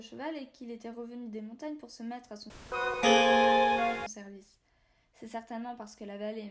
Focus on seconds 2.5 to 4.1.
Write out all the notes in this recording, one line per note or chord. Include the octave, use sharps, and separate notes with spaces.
F#4 B4 C5 F#5 D#6
A#3 G#4 A4 C5 G#5 A6
F#4 F5